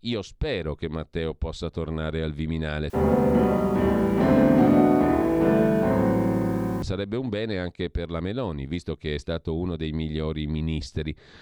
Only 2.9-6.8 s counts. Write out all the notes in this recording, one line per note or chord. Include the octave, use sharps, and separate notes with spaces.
E1 D2 C3 G3 B3
B1 B2 G3
A1 A2 G3
E1 E2 D3 A3 C4
B2 A3 D4 F#4
A1 A2 E3 A3
G2 D3 A3 D4
A1 A2 F#3 C4 F#4